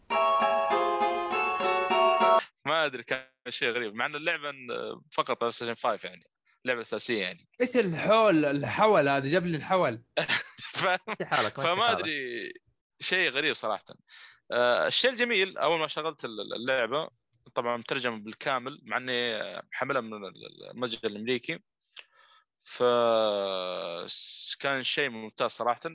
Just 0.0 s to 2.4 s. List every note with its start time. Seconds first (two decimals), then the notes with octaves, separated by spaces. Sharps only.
0.10 A#4 C#5 E5 G#5
0.40 A#4 C#5 E5 G#5
0.70 F4 G#4 C5
1.00 F4 G#4 C5
1.31 F#4 A4 C#5
1.60 F#4 A4 C#5
1.90 F#4 A#4 C#5 E5
2.20 F#4 A#4 C#5 E5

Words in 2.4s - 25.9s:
ما أدري كان شيء غريب. مع إن اللعبة إن- فقط بلاي ستيشن 5 يعني. اللعبة الأساسية يعني. إيش الحول الحول هذا جاب لي الحول. ف... فما. أدري شيء غريب صراحة. آه الشيء الجميل أول ما شغلت ال- اللعبة طبعا مترجمه بالكامل مع إني حملها من ال- المتجر الأمريكي. ف كان شيء ممتاز صراحة.